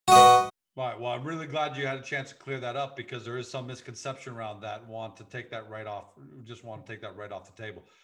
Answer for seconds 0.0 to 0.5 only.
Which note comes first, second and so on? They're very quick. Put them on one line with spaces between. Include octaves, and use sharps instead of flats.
F#4 D#5 B4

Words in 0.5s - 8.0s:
Right. Well, I'm really glad you had a chance to clear that up because there is some misconception around that. Want to take that right off. Just want to take that right off the table.